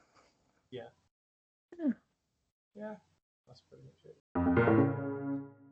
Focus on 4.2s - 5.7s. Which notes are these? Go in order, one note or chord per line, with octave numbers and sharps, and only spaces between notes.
F2
F2
A#2
A2
C#3